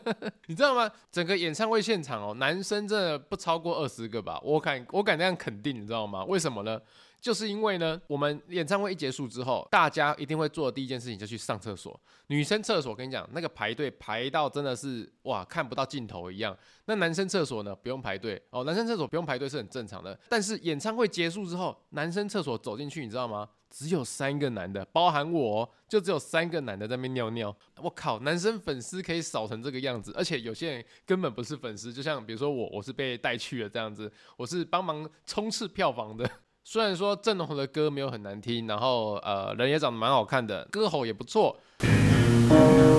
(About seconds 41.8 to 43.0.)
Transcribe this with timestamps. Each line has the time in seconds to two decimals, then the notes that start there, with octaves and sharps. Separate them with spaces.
41.83 G#1 G2 A#2
42.09 A#2 A#3
42.50 C3 D#3 C4 C#6
42.64 E3 F#3
42.77 C3